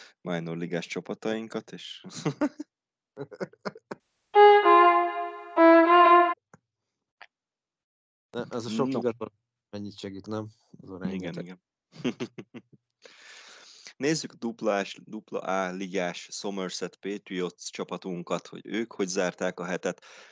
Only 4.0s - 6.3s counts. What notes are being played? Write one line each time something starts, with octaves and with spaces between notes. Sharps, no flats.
G#4
F4
E4
F4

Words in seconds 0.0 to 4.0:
minor ligás csapatainkat, és...